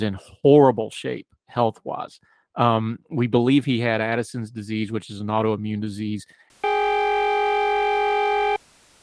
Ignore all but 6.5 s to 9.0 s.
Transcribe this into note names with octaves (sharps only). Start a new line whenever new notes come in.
G#4 G5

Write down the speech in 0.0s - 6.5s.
in horrible shape health wise. Um, we believe he had Addison's disease, which is an autoimmune disease.